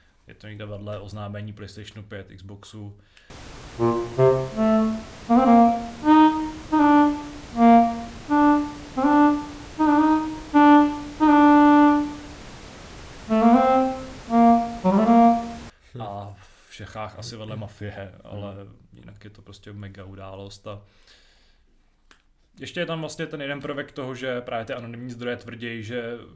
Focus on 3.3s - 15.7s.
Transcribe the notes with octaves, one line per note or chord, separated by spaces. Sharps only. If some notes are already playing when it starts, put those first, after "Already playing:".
A#2
C3
A3
A#3
C4
A#3
D#4
D#4
D4
A#3
D4
C4
D4
D#4
D4
D#4
D4
D#4
D4
A3
A#3
C4
A#3
F#3
G3
A3
A#3